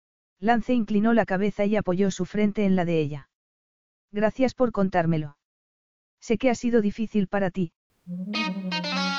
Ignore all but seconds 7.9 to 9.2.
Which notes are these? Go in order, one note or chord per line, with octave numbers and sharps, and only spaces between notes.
F3
F#3
G#3
A3 D#4
F#3
G3
F#3
F3 D#4
D4
F#3 C4
C#4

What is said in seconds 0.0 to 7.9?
Lance inclinó la cabeza y apoyó su frente en la de ella. Gracias por contármelo. Sé que ha sido difícil para ti,